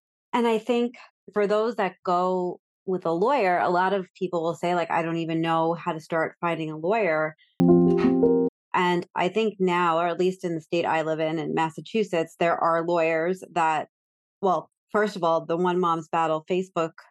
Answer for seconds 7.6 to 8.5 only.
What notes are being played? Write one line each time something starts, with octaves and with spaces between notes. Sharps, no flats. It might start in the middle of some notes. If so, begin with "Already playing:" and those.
Already playing: F3 C4
F4
G4
C4
A#4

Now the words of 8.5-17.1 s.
And I think now, or at least in the state I live in, in Massachusetts, there are lawyers that, well, first of all, the One Mom's Battle Facebook